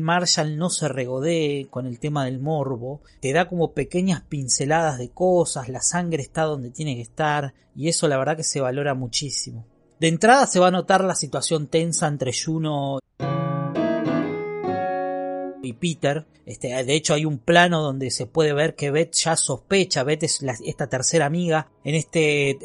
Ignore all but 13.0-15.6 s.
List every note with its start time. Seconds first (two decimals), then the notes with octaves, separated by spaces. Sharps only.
13.20 C#3 E3
13.75 A3 A#3 D#4 E4
14.04 D#3 E3 B3 D4 E4
14.22 G#4
14.64 C#4 F#4